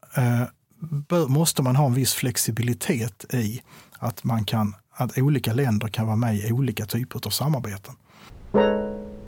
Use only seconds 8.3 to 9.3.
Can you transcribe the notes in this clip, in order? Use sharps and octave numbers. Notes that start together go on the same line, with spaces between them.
G#3 A4 B4 C#5 A#5